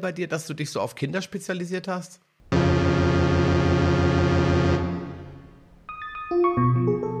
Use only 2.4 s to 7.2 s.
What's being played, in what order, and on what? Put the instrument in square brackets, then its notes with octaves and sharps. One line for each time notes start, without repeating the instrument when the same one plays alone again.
[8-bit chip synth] F2 C#3 F3
[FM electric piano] D#6
A6
D#6
F4
C#6
B2
F3
G#4
A4